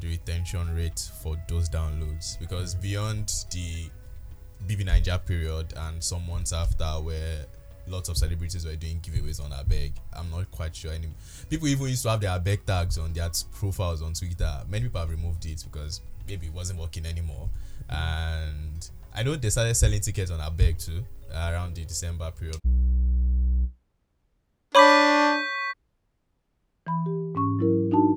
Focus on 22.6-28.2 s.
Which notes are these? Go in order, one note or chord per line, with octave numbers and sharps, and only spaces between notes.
B1
D4 C#5 B5 C#6 D6 G6 B6
E3 B5
G4
G#2 C#4 C#6
F#3 E4 A#4
D4 D#4 F#4 A5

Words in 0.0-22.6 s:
the retention rate for those downloads because mm. beyond the BBNaija period and some months after where lots of celebrities were doing giveaways on Abeg, I'm not quite sure any people even used to have their Abeg tags on their profiles on Twitter. Many people have removed it because maybe it wasn't working anymore. And I know they started selling tickets on Abeg too around the December period.